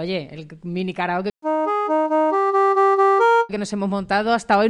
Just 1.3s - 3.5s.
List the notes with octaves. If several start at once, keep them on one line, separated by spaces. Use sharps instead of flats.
D#4
G#4
D#4
D#4
G4
G4
G4
G4
A#4